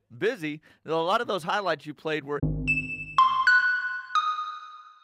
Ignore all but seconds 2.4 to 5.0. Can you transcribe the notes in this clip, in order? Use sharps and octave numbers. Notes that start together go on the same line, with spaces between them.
G#1
E7
C6
F#6
D#6